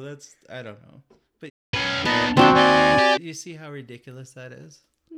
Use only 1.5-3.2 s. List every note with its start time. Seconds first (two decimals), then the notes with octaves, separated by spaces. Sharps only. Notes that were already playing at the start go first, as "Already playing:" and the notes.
1.74 C#4 B4
2.05 A#2 B3 D#4 D#5 A5 B5
2.37 D#2 B2 F3 C4 D4 F#4 G5 A5
2.55 D#2 D#4 D5 G#5
2.98 G4